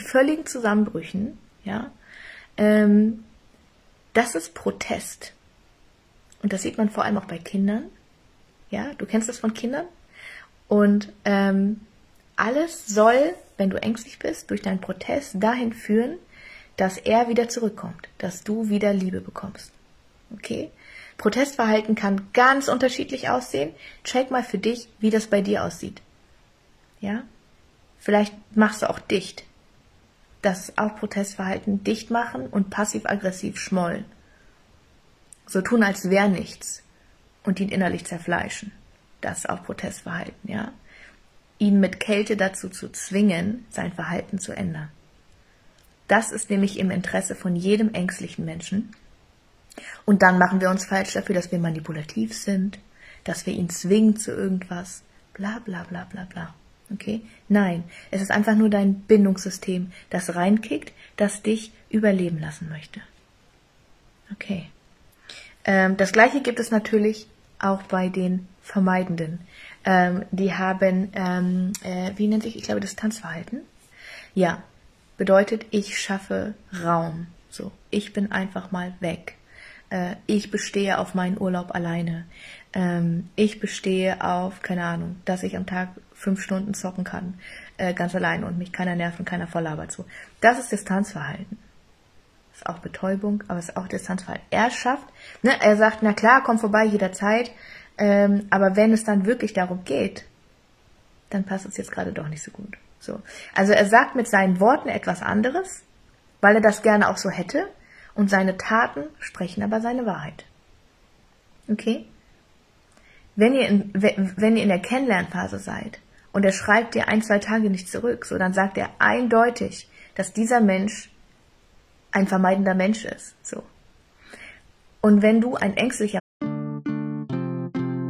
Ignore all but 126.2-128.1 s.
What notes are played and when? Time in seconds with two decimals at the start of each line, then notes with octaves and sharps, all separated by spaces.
126.42 D3 A3 D4
126.86 D3 A3 D4
127.29 C3 F3 C4
127.75 C3 F3 C4